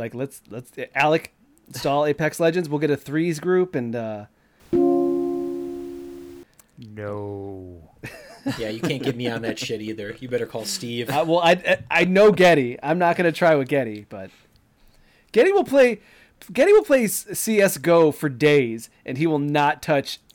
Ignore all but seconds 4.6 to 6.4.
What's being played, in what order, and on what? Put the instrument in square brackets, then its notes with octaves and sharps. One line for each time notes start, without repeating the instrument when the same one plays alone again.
[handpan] C#4 F4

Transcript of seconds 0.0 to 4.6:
Like, let's let's Alec install Apex Legends. We'll get a threes group, and uh,